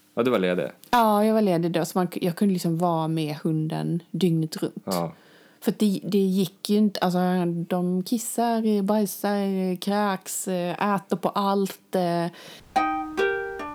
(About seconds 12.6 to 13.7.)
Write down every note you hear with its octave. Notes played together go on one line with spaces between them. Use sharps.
D#4 G5
G4 A#4
D4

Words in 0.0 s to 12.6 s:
Ja, du var ledig? Ja, jag var ledig då. Så man, jag kunde liksom vara med hunden dygnet runt. Ja. För det, det gick ju inte, alltså de kissar, bajsar, kräks, eh, äter på allt, eh,